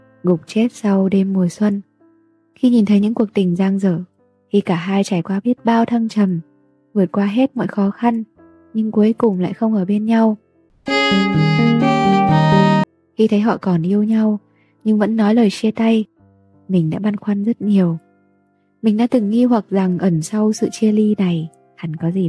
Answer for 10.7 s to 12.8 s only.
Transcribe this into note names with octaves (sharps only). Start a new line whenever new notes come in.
C#4 G#4
G3
D#3 G#4
A#3
C#4 G4
G3
D#3 D#4
G3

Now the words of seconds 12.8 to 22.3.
Khi thấy họ còn yêu nhau, nhưng vẫn nói lời chia tay, mình đã băn khoăn rất nhiều. Mình đã từng nghi hoặc rằng ẩn sau sự chia ly này hẳn có gì